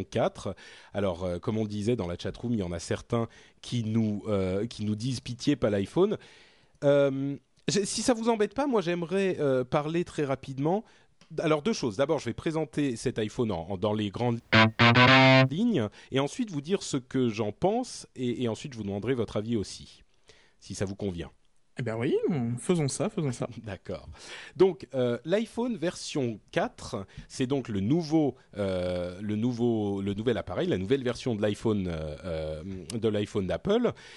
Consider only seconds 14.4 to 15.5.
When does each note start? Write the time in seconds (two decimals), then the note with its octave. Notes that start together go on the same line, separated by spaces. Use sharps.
14.54 A2
14.80 A#2
14.96 B2
15.08 C3